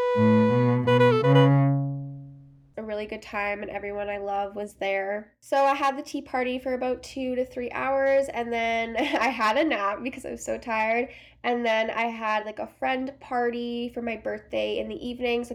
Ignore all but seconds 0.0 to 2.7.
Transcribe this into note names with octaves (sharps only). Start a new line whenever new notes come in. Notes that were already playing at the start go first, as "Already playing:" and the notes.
Already playing: B4
A2
B2
B2 B4
B4
A4
C#3 B4
B4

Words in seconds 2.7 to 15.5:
a really good time and everyone I love was there. So I had the tea party for about 2 to 3 hours and then I had a nap because I was so tired and then I had like a friend party for my birthday in the evening so